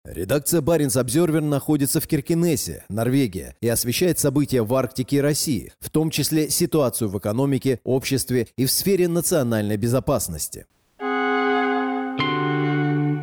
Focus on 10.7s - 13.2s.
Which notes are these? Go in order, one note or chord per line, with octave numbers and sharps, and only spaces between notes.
C4 G#4 F#5
D3 F#4 G4 C6